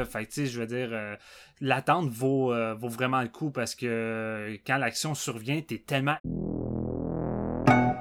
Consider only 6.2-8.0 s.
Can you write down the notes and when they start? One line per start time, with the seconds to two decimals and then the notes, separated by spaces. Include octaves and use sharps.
6.24 E1
7.67 B2 F#5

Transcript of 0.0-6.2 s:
Fait que, tu sais, je veux dire, euh, l'attente vaut, euh, vaut vraiment le coup parce que euh, quand l'action survient, t'es tellement